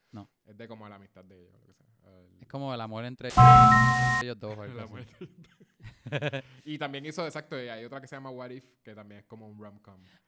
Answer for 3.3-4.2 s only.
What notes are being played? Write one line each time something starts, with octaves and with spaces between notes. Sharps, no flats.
B2 G#3 F#5 C6 E6
A3 B3
A#6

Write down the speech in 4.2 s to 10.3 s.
ellos dos. o algo la así. muerte. y también hizo, exacto, y hay otra que se llama What If, que también es como un rom-com.